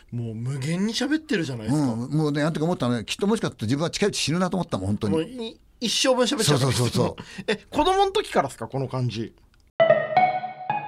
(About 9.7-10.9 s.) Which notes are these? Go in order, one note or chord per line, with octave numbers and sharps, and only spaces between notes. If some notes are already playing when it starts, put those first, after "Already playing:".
E5
D#5
F#5
G#5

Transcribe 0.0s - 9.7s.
もう無限に喋ってるじゃないですか。うん、もうね、なんてか思ったのね、きっともしかしたら自分は近いうち死ぬなと思ったもん、本当に。一生分喋っちゃうそうそうそう え、子供の時からですか、この感じ。